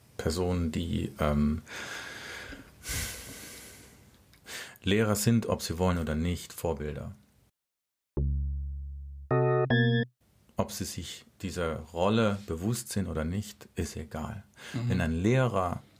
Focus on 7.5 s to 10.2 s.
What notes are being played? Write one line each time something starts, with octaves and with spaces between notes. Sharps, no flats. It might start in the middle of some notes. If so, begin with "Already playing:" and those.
C#2
C3 F#4 A4 D#5
B2 A#3 G#6 A6